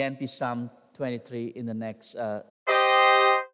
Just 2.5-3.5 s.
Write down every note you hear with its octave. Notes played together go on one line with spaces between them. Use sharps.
G4 C5 D#5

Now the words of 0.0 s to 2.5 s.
anti-Psalm 23 in the next uh,